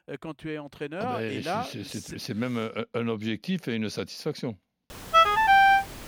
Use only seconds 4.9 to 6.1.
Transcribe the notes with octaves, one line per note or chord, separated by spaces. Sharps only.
E5
G#4
A5
G5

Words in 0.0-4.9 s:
quand tu es entraîneur. Ah ben, et là, c'est même un objectif et une satisfaction.